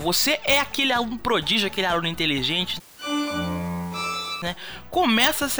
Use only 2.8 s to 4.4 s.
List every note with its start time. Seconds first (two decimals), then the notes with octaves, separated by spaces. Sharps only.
3.01 D4 D6 F#6
3.33 F2
3.93 D6 E6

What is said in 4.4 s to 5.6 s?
né? Começa-se